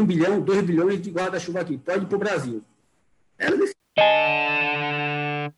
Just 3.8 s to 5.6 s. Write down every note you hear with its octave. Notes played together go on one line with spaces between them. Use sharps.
D3 D#5 G#5 A5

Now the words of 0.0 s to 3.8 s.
um bilhão, dois bilhões de guarda-chuva aqui, pode ir para o Brasil. Era desse